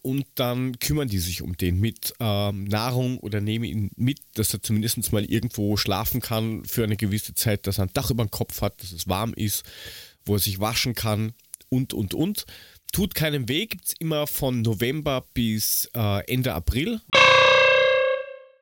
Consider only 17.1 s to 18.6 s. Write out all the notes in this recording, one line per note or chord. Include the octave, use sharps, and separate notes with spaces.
C5 C#5